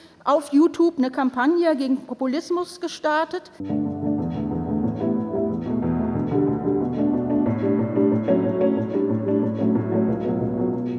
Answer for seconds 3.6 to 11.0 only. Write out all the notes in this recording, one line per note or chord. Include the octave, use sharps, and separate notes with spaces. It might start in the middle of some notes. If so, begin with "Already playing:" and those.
Already playing: G2
D3 A3 D4
G2
D3 A3 D4
E2
D3 A3
E2
D3 A3
A2
G3 B3 E4
A2
G3 B3 E4
E2
B2 A3
E2
B2 A3
D2
D3 G3
D2
D3 G3
B2
A3 D4
B2
A3 D4
A2
G3 D4
A2
G3 D4
A2
F#3 A3 C#4
A2
F#3 A3 C#4
A2
G3 D4
A2
G3 D4
A2
F#3 A3 C#4
A2
F#3 A3 C#4
C#2
B2 F#3
C#2
B2 F#3
B2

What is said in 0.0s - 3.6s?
auf YouTube eine Kampagne gegen Populismus gestartet.